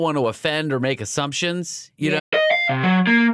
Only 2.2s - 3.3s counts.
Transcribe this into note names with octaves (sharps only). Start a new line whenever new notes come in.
D#5
F5
C3
F#3
A#3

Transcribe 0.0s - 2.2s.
want to offend or make assumptions, you Yeah.